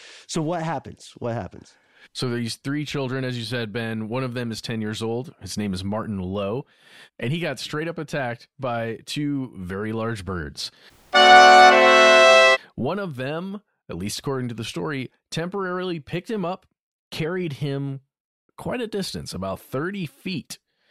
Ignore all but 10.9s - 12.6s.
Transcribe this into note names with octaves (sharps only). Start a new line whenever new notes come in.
A3 C4 F#4 D5 F#5
C5 E5
G4